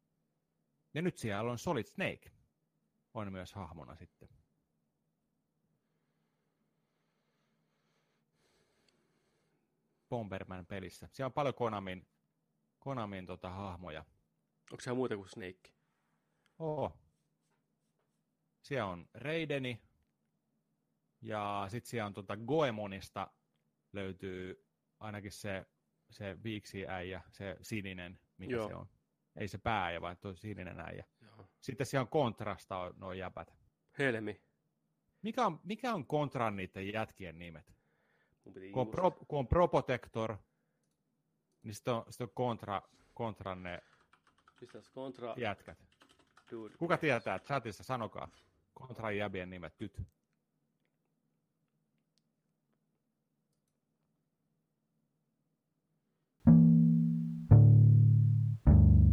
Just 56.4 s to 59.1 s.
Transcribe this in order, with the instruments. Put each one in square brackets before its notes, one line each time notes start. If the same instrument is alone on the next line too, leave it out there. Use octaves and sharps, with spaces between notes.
[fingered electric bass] E3 A#3
A2 D3
D2 G2